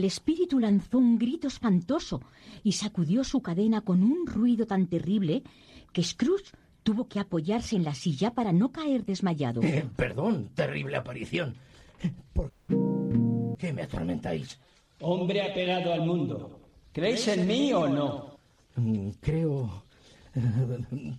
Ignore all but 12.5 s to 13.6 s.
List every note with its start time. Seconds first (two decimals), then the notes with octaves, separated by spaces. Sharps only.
12.69 C#3 E3 G3 C4 D#4 A#4
13.11 A#2 A#3